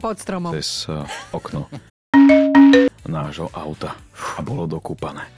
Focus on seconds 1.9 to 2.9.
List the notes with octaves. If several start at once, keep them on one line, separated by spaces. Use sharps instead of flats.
C#4
D#5
C#4
B4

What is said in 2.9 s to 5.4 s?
nášho auta. A bolo dokúpané.